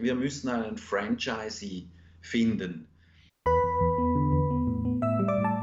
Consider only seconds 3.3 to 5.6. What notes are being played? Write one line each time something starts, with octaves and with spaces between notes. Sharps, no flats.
E2 B4 B5
E2
E2
B3
D3
E2
B3
A2
B3
A2 E5 E6
G3
D5 D6
A2
A5